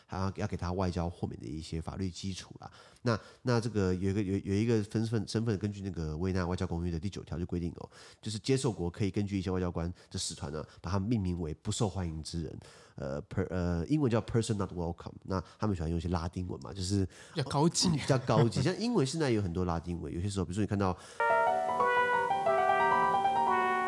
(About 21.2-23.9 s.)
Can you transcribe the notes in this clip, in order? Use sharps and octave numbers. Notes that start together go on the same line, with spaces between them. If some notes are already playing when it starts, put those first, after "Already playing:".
Already playing: A#4 D5
E5
F#5
B5
B4 C#6
B5
A#5
G5
G4 E5
F#5
G5
A#5
B5
B5
G5
G5
A#5
F#4 B5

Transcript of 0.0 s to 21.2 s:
还要要给他外交豁免的一些法律基础啦。那那这个有一个有有一个身份身份，根据那个维也纳外交公约的第九条就规定哦，就是接受国可以根据一些外交官的使团呢，把他们命名为不受欢迎之人。呃，per 呃，英文叫 person not welcome。那他们喜欢用一些拉丁文嘛，就是比较高级，比较高级。像英文现在有很多拉丁文，有些时候比如说你看到。